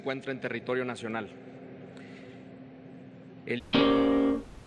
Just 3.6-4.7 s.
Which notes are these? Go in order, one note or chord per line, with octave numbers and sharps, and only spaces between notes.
A#3 C#4 G4 A#4 C5 D5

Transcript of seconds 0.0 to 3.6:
encuentra en territorio nacional. El